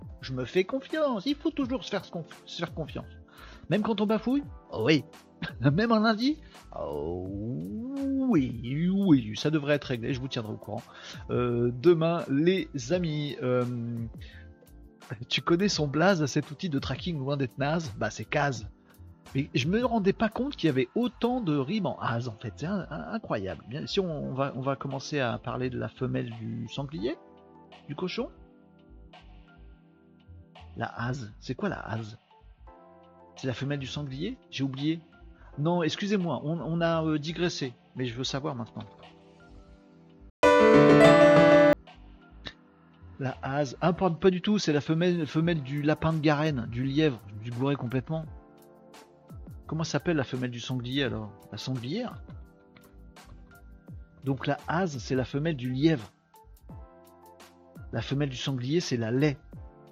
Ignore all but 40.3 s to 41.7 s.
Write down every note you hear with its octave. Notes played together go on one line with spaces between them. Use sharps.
D4 B4
A3
D3
D3
E5
E3 D5
D4
E3
D4